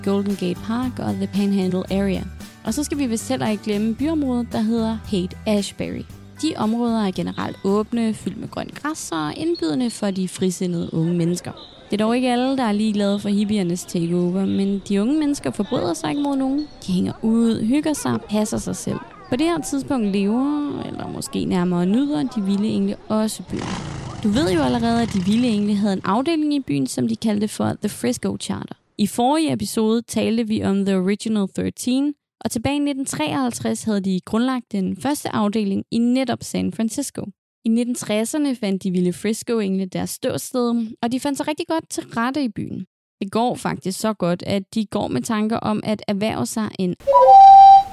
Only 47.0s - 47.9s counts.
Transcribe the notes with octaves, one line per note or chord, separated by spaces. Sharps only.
C#5
B5
C5
G5